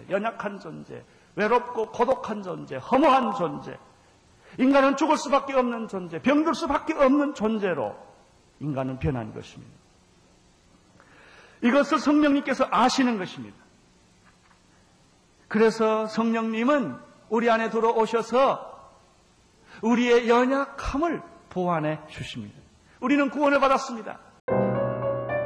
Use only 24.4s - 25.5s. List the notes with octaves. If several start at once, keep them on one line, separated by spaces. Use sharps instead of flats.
C2 B2 G3 A#3 C5
C#5
C#5
D5